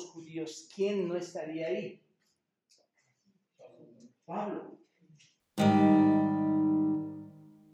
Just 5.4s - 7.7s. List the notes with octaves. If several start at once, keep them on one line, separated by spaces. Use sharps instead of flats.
G#2 D#3 G3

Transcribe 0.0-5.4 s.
judíos, ¿quién no estaría ahí? Pablo.